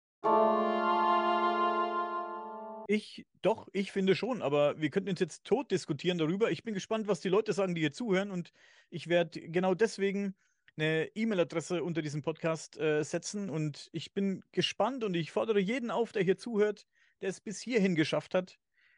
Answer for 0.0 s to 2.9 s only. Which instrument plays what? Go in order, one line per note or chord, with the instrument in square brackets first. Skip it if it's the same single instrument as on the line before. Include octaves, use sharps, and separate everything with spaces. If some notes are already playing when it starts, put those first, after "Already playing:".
[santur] G#3 A3 D5 [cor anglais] F4